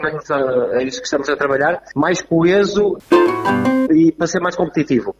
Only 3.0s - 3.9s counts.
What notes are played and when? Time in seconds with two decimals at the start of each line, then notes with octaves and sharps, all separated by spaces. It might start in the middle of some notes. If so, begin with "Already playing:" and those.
3.12 D#4 F4 A4 C5 F5 C6
3.26 A2 F#4
3.45 G2 B2 F#3 G5 B5
3.65 C4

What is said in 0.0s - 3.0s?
menos é isso que estamos a trabalhar, mais coeso